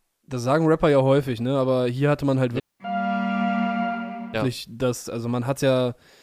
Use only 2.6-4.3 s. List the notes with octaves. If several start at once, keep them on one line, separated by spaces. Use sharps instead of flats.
G3 A#3 F5